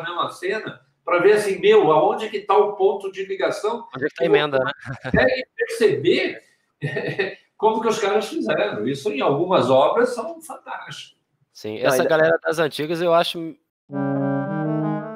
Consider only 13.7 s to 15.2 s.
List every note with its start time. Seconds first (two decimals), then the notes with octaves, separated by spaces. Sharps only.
13.92 C#3 G3
14.15 G#3
14.18 G3
14.46 D#3 G3
14.64 A3
14.82 G#3
15.00 A3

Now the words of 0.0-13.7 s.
mesma cena para ver assim, meu, aonde que está o ponto de ligação? Onde é que tá emenda, né? É perceber como que os caras fizeram. Isso em algumas obras são fantásticos. Sim, essa galera das antigas eu acho